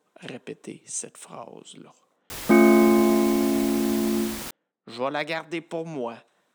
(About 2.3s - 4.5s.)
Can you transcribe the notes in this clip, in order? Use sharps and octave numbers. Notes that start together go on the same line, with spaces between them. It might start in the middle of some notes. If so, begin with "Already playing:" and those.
A3 C#4 F4 C#7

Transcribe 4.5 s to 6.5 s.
Je vais la garder pour moi